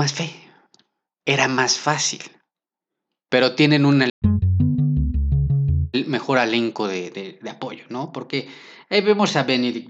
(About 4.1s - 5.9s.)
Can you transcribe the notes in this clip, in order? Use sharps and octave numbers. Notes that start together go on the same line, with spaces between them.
F#2 G#3
F#2
D3 B3
D3
C#2
C#2
C#3
C#3
E2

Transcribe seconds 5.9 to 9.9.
mejor elenco de, apoyo, ¿no? Porque ahí vemos a Benedict